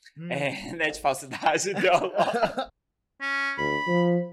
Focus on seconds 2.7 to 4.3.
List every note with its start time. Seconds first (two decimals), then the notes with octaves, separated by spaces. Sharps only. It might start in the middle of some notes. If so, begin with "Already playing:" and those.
3.21 C#4
3.58 D2 B5
3.87 F3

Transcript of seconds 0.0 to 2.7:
Hum. É, né, de falsidade ideológica.